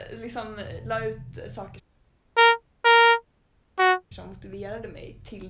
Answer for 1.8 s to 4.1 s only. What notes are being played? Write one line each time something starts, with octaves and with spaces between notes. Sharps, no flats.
A#4
A#4
F#4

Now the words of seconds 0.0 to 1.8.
liksom la ut saker